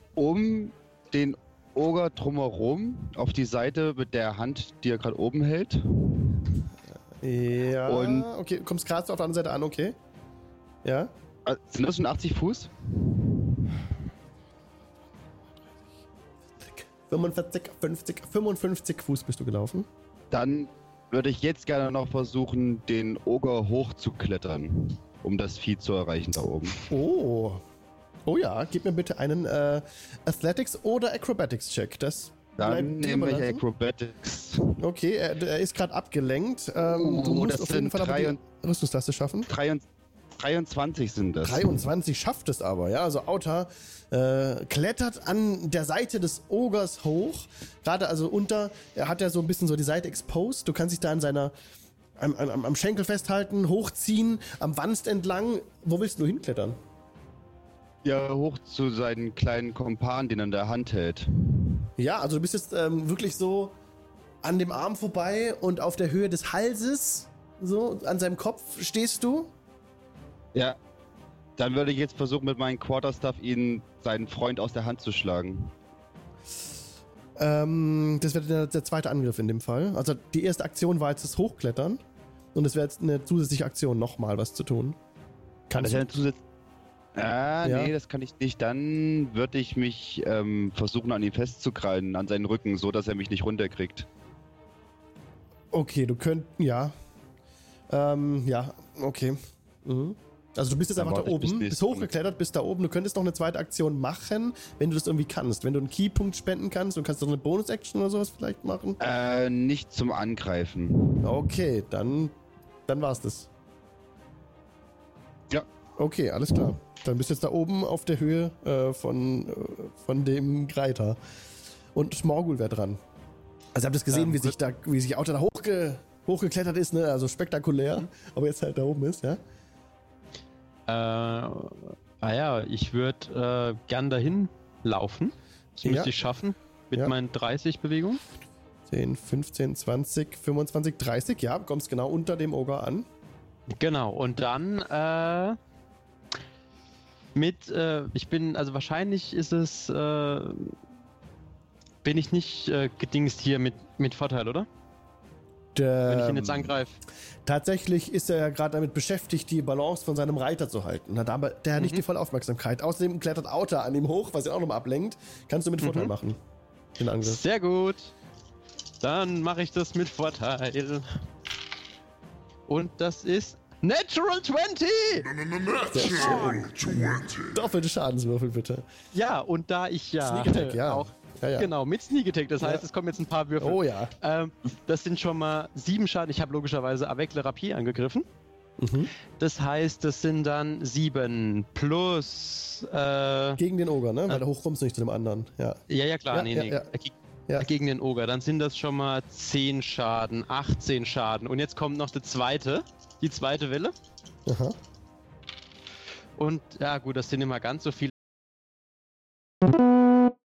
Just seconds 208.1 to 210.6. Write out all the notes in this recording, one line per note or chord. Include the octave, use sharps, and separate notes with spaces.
F#3
C3
E4
B3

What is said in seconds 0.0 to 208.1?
um den Oger drumherum auf die Seite mit der Hand, die er gerade oben hält. Ja. Und- okay, du kommst gerade auf der anderen Seite an, okay. Ja. Äh, sind das schon 80 Fuß? 45, 50, 55 Fuß bist du gelaufen. Dann würde ich jetzt gerne noch versuchen, den Oger hochzuklettern, um das Vieh zu erreichen da oben. Oh. Oh ja, gib mir bitte einen äh, Athletics oder Acrobatics Check. Das Dann bleibt dir nehme ich überlassen. Acrobatics. Okay, er, er ist gerade abgelenkt. Ähm, Oh, du musst das auf jeden Fall aber die Rüstungstaste schaffen. 23 23 sind das. 23 schafft es aber, ja. Also Auta äh, klettert an der Seite des Ogers hoch. Gerade also unter, er hat ja so ein bisschen so die Seite exposed. Du kannst dich da an seiner, am, am, am Schenkel festhalten, hochziehen, am Wanst entlang. Wo willst du hinklettern? Ja, hoch zu seinen kleinen Kompan, den er in der Hand hält. Ja, also du bist jetzt ähm, wirklich so an dem Arm vorbei und auf der Höhe des Halses, so an seinem Kopf stehst du. Ja. Dann würde ich jetzt versuchen, mit meinem Quarterstaff ihn seinen Freund aus der Hand zu schlagen. Ähm, das wäre der, der zweite Angriff in dem Fall. Also die erste Aktion war jetzt das Hochklettern. Und es wäre jetzt eine zusätzliche Aktion, nochmal was zu tun. Kann das du? ja zusatz Ah, Ja. nee, das kann ich nicht. Dann würde ich mich ähm, versuchen, an ihm festzukrallen, an seinen Rücken, so dass er mich nicht runterkriegt. Okay, du könnt. Ja. Ähm, ja, okay. Mhm. Also du bist jetzt Dann einfach da ich bis oben, bist hochgeklettert, bist da oben. Du könntest noch eine zweite Aktion machen, wenn du das irgendwie kannst. Wenn du einen Keypunkt spenden kannst, du kannst doch eine Bonus-Action oder sowas vielleicht machen. Äh, nicht zum Angreifen. Okay, dann, dann war's das. Ja. Okay, alles klar. Dann bist du jetzt da oben auf der Höhe äh, von, äh, von dem Greiter. Und Smorgul wäre dran. Also ihr habt es gesehen, Ähm, wie sich da, wie sich Auto da hochge, hochgeklettert ist, ne? Also spektakulär, aber jetzt halt da oben ist, ja? Äh, ah ja, ich würde äh, gern dahin laufen. Das Ja. müsste ich schaffen. Mit Ja. meinen 30 Bewegungen. 10, 15, 20, 25, 30, ja, kommst genau unter dem Oger an. Genau, und dann äh, mit, äh, ich bin, also wahrscheinlich ist es, äh, bin ich nicht äh, gedingst hier mit, mit Vorteil, oder? Wenn ich ihn jetzt Ähm, angreife. Tatsächlich ist er ja gerade damit beschäftigt, die Balance von seinem Reiter zu halten. Hat aber der hat nicht Mhm. die volle Aufmerksamkeit. Außerdem klettert Auta an ihm hoch, was ihn auch nochmal ablenkt. Kannst du mit Vorteil Mhm. machen. Den Angriff. Sehr gut. Dann mache ich das mit Vorteil. Und das ist Natural 20! Natural 20. Doppelte Schadenswürfel bitte. Ja, und da ich ja, Sneak Attack, ja. auch Ja, ja. genau mit Sneak Attack, das heißt, es kommen jetzt ein paar Würfel. Oh ja. Ähm, das sind schon mal sieben Schaden. Ich habe logischerweise Avec le Rapier angegriffen. Mhm. Das heißt, das sind dann sieben plus. Äh, Gegen den Oger, ne? Weil da hoch kommst du nicht zu dem anderen. Ja. ja, ja, klar, Ja, nee, ja, nee. ja. Ge- Ja. Gegen den Oger. Dann sind das schon mal 10 Schaden, 18 Schaden. Und jetzt kommt noch die zweite, die zweite Welle. Aha. Und ja, gut, das sind immer ganz so viel.